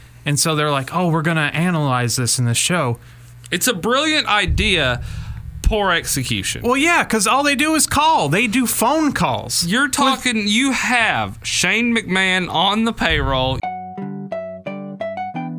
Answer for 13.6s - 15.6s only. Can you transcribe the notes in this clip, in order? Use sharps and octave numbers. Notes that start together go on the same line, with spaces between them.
F#2 F#5
D3 G3
F#2 E5
D3 G3 D5
G2 E5
F#5
E3 B3 D4 G5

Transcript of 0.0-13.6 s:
And so they're like, "Oh, we're going to analyze this in this show." It's a brilliant idea, poor execution. Well, yeah, because all they do is call. They do phone calls. You're talking. You have Shane McMahon on the payroll.